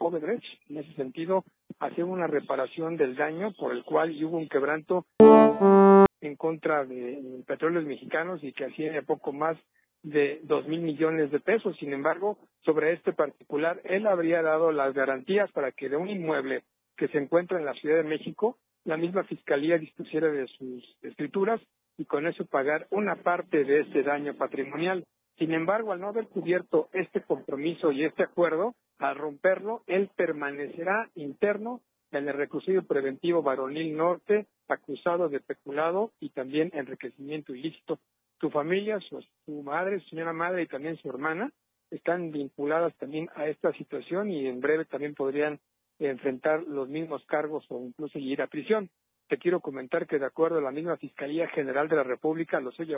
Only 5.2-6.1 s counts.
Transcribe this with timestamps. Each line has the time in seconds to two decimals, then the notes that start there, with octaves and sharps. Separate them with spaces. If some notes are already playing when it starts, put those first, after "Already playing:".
Already playing: D2 D3 A3
5.62 G3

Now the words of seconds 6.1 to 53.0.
en contra de petróleos mexicanos y que hacía poco más de dos mil millones de pesos. Sin embargo, sobre este particular, él habría dado las garantías para que de un inmueble que se encuentra en la Ciudad de México, la misma fiscalía dispusiera de sus escrituras y con eso pagar una parte de ese daño patrimonial. Sin embargo, al no haber cubierto este compromiso y este acuerdo, al romperlo, él permanecerá interno en el reclusorio preventivo varonil norte, acusado de peculado y también enriquecimiento ilícito. Su familia, su, madre, su señora madre y también su hermana están vinculadas también a esta situación y en breve también podrían enfrentar los mismos cargos o incluso ir a prisión. Te quiero comentar que de acuerdo a la misma Fiscalía General de la República, Lozoya